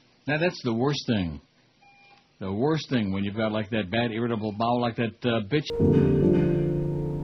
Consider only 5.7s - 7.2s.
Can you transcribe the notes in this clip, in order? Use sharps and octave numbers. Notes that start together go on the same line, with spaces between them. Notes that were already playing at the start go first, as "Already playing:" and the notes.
Already playing: A#4
F2 D3 G3 A#3
D3 F3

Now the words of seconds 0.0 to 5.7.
Now, that's the worst thing. The worst thing when you've got like that bad irritable bowel, like that uh, bitch.